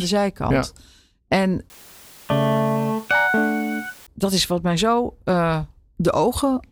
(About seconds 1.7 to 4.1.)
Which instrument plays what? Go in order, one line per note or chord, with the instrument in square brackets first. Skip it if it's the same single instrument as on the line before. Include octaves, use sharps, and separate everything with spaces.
[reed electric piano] C#3 D5 [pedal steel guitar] A3
[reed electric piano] D5 G#5 A#5 [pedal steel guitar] F#5
[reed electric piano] A3 D4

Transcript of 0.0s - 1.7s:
de zijkant. Ja. En